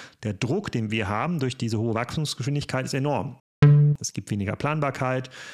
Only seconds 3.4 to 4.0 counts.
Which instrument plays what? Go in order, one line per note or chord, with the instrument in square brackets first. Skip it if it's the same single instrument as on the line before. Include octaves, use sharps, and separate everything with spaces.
[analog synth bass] D3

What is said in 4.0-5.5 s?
Es gibt weniger Planbarkeit